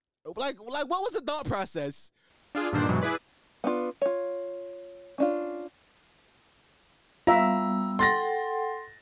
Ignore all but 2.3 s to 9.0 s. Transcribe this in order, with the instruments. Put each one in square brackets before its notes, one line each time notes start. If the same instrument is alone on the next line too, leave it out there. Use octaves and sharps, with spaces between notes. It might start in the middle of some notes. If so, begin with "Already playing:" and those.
[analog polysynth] D4 F4 G#4
G2 A#2 D3 D#3 D4 C5
G2 B2 E3 F#3 G#3
E4 G#4 B4 D5
[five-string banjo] B3 D4 F4
F4 C#5
C#4 D4 F4
[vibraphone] G3 B3 E6 [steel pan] F4 E5 [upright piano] A#5
[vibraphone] A4 F#5 G5 [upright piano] C6 A6 A#6